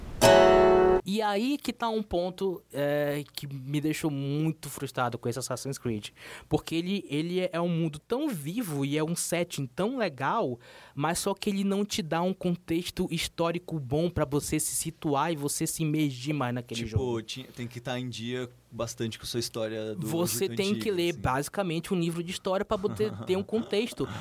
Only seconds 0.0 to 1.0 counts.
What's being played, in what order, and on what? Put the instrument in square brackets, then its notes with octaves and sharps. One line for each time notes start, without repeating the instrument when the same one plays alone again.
[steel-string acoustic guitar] E2 E3 F#3 A3 F#4 A4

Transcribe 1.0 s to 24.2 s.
E aí que tá um ponto é, que me deixou muito frustrado com esse Assassin's Creed. Porque ele, ele é um mundo tão vivo e é um setting tão legal, mas só que ele não te dá um contexto histórico bom pra você se situar e você se imergir mais naquele jogo. Tipo, tem que estar em dia bastante com sua história do Você tem antigo, que ler assim. basicamente um livro de história para poder ter um contexto.